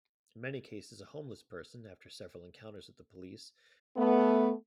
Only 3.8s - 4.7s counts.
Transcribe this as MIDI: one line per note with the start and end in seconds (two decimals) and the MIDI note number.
3.96 4.52 57
3.96 4.52 59